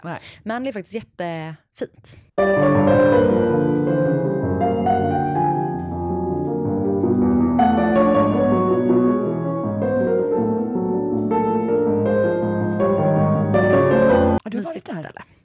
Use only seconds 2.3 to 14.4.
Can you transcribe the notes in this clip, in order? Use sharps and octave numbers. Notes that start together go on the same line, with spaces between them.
G3 D5
D3
C#5
G2
C5
G2
A#3 B4
F3
D3
D3
E3 C5
C#3
G3
F#2
A#3 F5
F#3
F#5
D3
G5
D3
F3 G#5
C3
F2
F2
F#3
D3
A#3
G2
G3
B2
E2
E2
A3 F#5
F3 D5
D4 C#5
G#2 C#5
B3
F#3
B2
B2
G#3
E3
C#4
G#2
B3 C5
F#3
A#4
D4
A4
A2
B3
F#3
D4
A2
A#3 A4
F3
D4 A#4
G#2
G#3 C5
F3
G#2
G#2
G3 C#5
D#3
G#2
G#2
F#3 D5
C#3 C#5
A3 C5
F2 B4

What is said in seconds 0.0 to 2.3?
Nej. Manly är faktiskt jättefint.